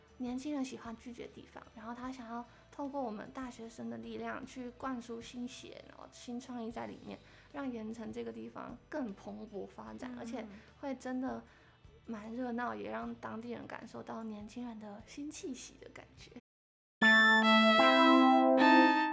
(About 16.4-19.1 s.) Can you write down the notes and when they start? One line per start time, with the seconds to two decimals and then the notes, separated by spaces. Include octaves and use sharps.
17.02 A3 A6
17.45 E5
17.78 C4 E4
18.58 D#4 A5